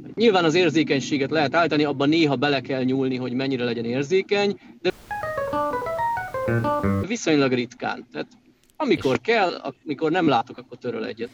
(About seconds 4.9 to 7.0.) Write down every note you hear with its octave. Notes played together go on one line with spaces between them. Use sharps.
G#5
D#5
C#5
D4
B4
E5
A#5
F#5
C5
A#2
D4
G2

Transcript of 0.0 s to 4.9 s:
Nyilván az érzékenységet lehet állítani, abban néha bele kell nyúlni, hogy mennyire legyen érzékeny, de